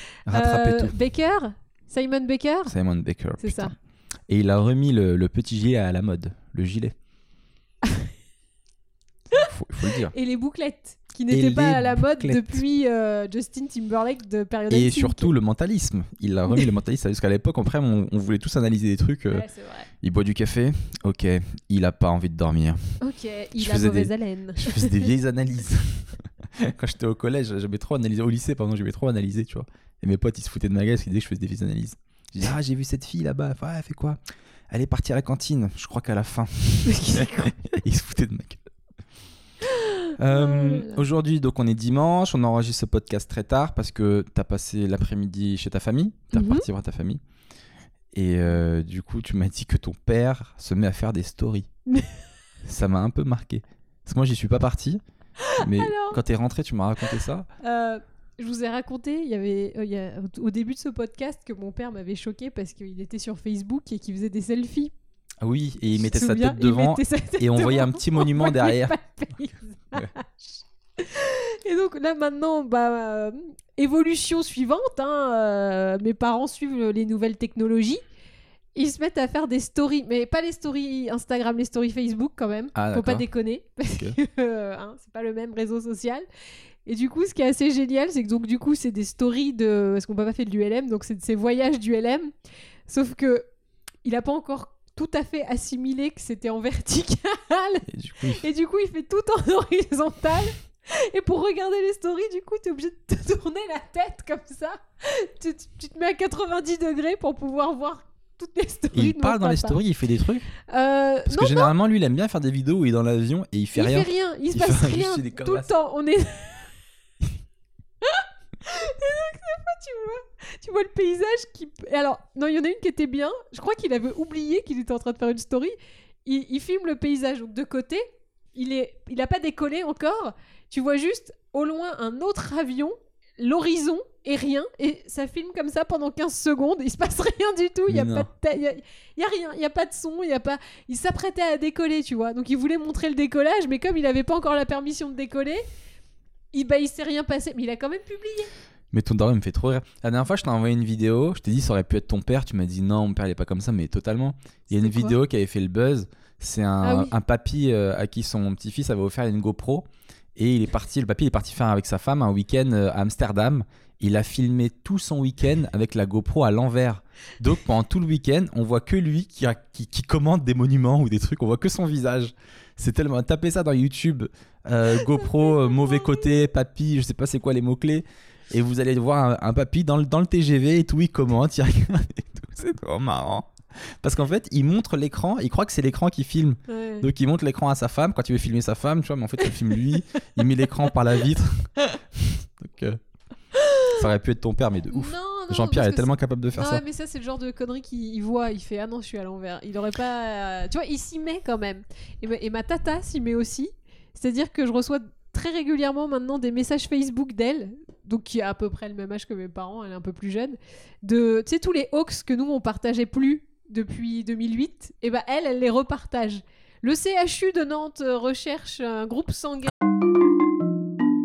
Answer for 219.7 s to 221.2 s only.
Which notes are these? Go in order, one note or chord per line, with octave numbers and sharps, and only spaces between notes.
G3 D#4
F4
F4
D4 D#4
D#4
F3
B3 D4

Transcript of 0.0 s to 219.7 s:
rattrapait Euh, tout. Baker? Simon Baker? Simon Baker. C'est ça. Et il a remis le, le petit gilet à la mode, le gilet. Faut, faut le dire. Et les bouclettes qui n'étaient pas à la mode bouclettes. depuis euh, Justin Timberlake de période Et surtout le mentalisme. Il a remis le mentalisme parce qu'à l'époque, après, on, on voulait tous analyser des trucs. euh, Ouais, c'est vrai. il boit du café, ok. Il a pas envie de dormir. Ok, il Je a mauvaise des- haleine. Je faisais des vieilles analyses. Quand j'étais au collège, j'avais trop analysé. Au lycée, pardon, j'avais trop analysé, tu vois. Et mes potes, ils se foutaient de ma gueule parce qu'ils disaient que je faisais des vieilles analyses. Je disais, ah, j'ai vu cette fille là-bas. Ouais, elle fait quoi? Elle est partie à la cantine. Je crois qu'à la fin. ils se foutaient de ma gueule. Euh. Aujourd'hui, donc on est dimanche, on enregistre ce podcast très tard parce que t'as passé l'après-midi chez ta famille, t'as Mhm. parti voir ta famille, et euh, du coup tu m'as dit que ton père se met à faire des stories. ça m'a un peu marqué. Parce que moi j'y suis pas parti, mais Alors quand t'es rentré tu m'as raconté ça. Euh, je vous ai raconté, il y avait euh, il y a- au début de ce podcast que mon père m'avait choqué parce qu'il était sur Facebook et qu'il faisait des selfies. Ah oui, et il mettait sa tête devant mettait sa tête et on voyait un petit on monument derrière. Et donc là maintenant, bah, euh, évolution suivante, hein, euh, mes parents suivent les nouvelles technologies. Ils se mettent à faire des stories, mais pas les stories Instagram, les stories Facebook quand même. Ah, Faut pas déconner, parce Ok. que euh, hein, c'est pas le même réseau social. Et du coup, ce qui est assez génial, c'est que donc du coup, c'est des stories de, parce qu'on n'a pas fait de l'ULM, donc c'est de ses voyages du LM. Sauf que il a pas encore tout à fait assimilé que c'était en vertical. Et du coup, il- Et du coup, il fait tout en horizontal. Et pour regarder les stories, du coup, t'es obligé de te tourner la tête comme ça. Tu, tu- tu te mets à 90 degrés pour pouvoir voir toutes les stories. il de parle dans les stories, il fait des trucs. Euh, Parce non, que généralement lui il aime bien faire des vidéos où il est dans l'avion et il fait il rien. fait rien. Il se Il passe fait rien tout le temps. On est. Et donc, cette fois, tu vois, tu vois le paysage qui. Et alors, non, il y en a une qui était bien. Je crois qu'il avait oublié qu'il était en train de faire une story. Il, il filme le paysage donc de côté. Il est, il a pas décollé encore. Tu vois juste au loin un autre avion, l'horizon et rien. Et ça filme comme ça pendant 15 secondes. Il se passe rien du tout. Il y a pas de y a, y a rien. Il y a pas de son. Il y a pas. Il s'apprêtait à décoller, tu vois. Donc il voulait montrer le décollage, mais comme il avait pas encore la permission de décoller, il bah il s'est rien passé. Mais il a quand même publié. Mais ton daron il me fait trop rire. La dernière fois, je t'ai envoyé une vidéo. Je t'ai dit, ça aurait pu être ton père. Tu m'as dit, non, mon père, il est pas comme ça, mais totalement. Il y a une vidéo qui avait fait le buzz. C'est un, Ah oui. un papy euh, à qui son petit-fils avait offert une GoPro. Et il est parti, le papy est parti faire avec sa femme un week-end euh, à Amsterdam. Il a filmé tout son week-end avec la GoPro à l'envers. Donc pendant tout le week-end, on voit que lui qui, a- qui, qui commande des monuments ou des trucs. On voit que son visage. C'est tellement. Tapez ça dans YouTube. euh, GoPro, euh, mauvais côté, papy, je sais pas c'est quoi les mots-clés. Et vous allez voir un, un papy dans le, dans le TGV et tout, il commente, il regarde et tout. C'est trop marrant. Parce qu'en fait, il montre l'écran, il croit que c'est l'écran qui filme. Ouais. Donc il montre l'écran à sa femme quand il veut filmer sa femme, tu vois, mais en fait il filme lui, il met l'écran par la vitre. Donc euh, ça aurait pu être ton père, mais de ouf. Non, non, Jean-Pierre est tellement capable de faire non, ça. mais ça, c'est le genre de connerie qu'il il voit. Il fait Ah non, je suis à l'envers. Il aurait pas. Tu vois, il s'y met quand même. Et, ma- et ma tata s'y met aussi. C'est-à-dire que je reçois très régulièrement maintenant des messages Facebook d'elle, donc qui a à peu près le même âge que mes parents, elle est un peu plus jeune, de tu sais tous les hoax que nous on partageait plus depuis 2008, et ben elle, elle les repartage. Le CHU de Nantes euh, recherche un groupe sanguin.